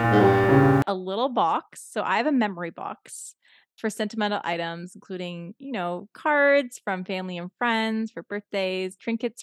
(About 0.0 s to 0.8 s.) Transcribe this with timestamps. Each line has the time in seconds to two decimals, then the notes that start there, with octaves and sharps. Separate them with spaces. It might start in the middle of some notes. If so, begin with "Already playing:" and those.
Already playing: A#2
0.11 G#2
0.20 G2 G3
0.47 G2 C#3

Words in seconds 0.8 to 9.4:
a little box. So I have a memory box for sentimental items, including, you know, cards from family and friends for birthdays, trinkets